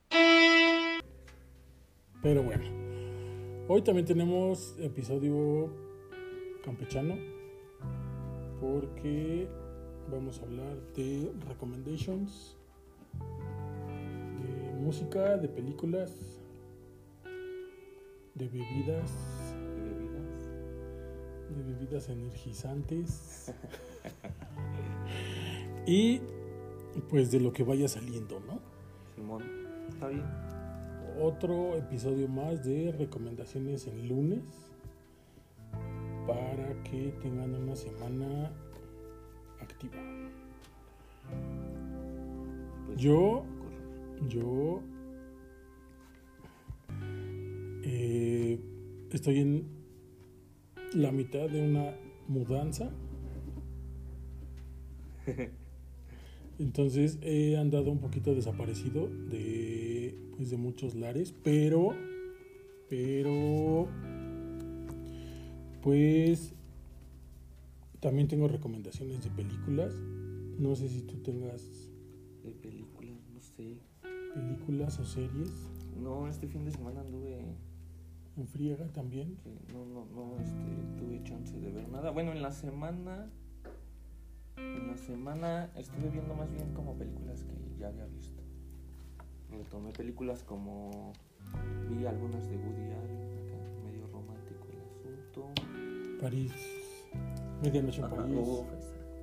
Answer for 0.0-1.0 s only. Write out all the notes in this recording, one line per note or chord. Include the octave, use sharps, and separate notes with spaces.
E4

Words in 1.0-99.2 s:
Pero bueno, hoy también tenemos episodio campechano porque vamos a hablar de recommendations, de música, de películas, de bebidas, ¿De bebidas? de bebidas energizantes y pues de lo que vaya saliendo, ¿no? Simón, está bien. Otro episodio más de recomendaciones en lunes para que tengan una semana activa. Pues, Yo-. Yo eh, estoy en la mitad de una mudanza. Entonces he andado un poquito desaparecido de, pues, de muchos lares, pero, pero, pues también tengo recomendaciones de películas. No sé si tú tengas De películas, no sé. películas o series No, este fin de semana anduve. en friega también. No, no, no, este, tuve chance de ver nada. Bueno, en la semana. En la semana estuve viendo más bien como películas que ya había visto. Retomé películas como. Vi algunas de Woody Allen, acá, medio romántico el asunto. París, Medianoche en Ajá, París.